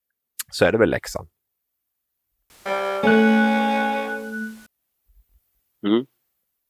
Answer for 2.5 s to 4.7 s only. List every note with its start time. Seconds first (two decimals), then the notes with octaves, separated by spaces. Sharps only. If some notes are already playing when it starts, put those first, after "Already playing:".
2.66 G3
3.03 A3 C#4 F#6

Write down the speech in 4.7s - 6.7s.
Mm.